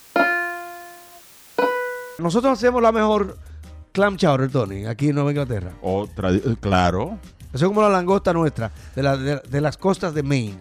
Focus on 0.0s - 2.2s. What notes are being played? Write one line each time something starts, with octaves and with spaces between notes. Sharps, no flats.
F4
B4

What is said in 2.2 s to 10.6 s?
Nosotros hacemos la mejor clam chowder, Tony, aquí en Nueva Inglaterra. O tradi- claro, Eso es como la langosta nuestra, de, la- de- de las costas de Maine.